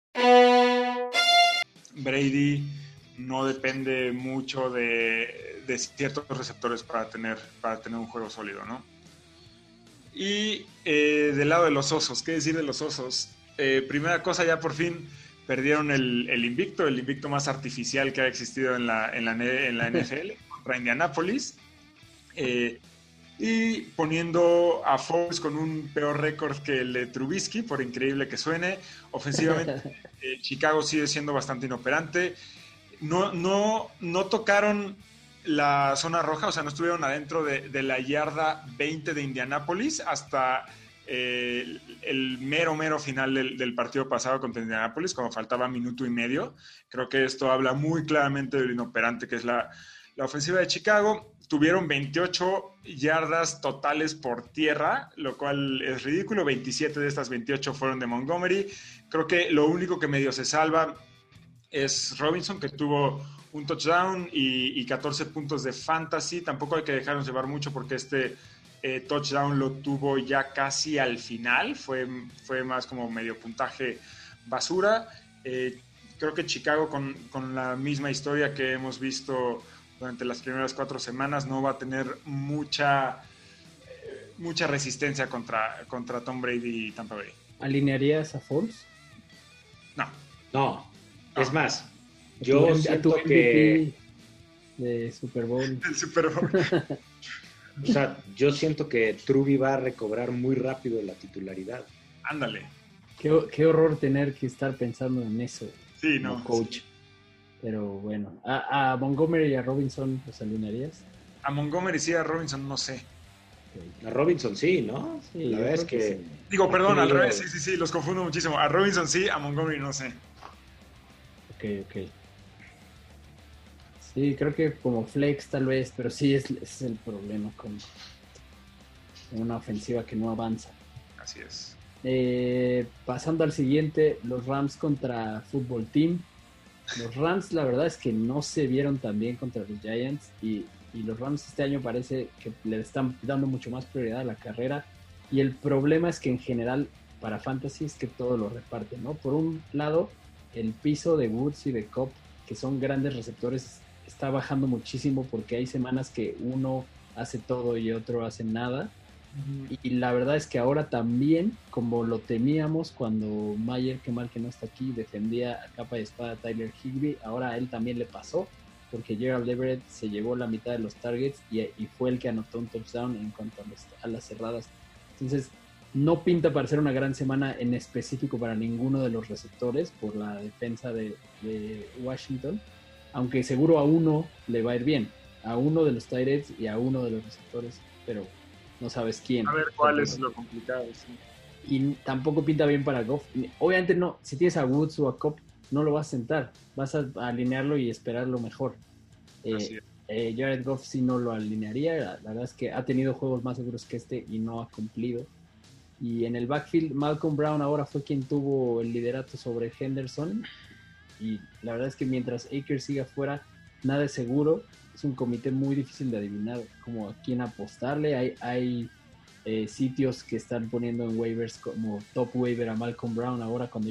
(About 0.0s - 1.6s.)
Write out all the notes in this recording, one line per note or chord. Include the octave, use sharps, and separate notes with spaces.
B3
F5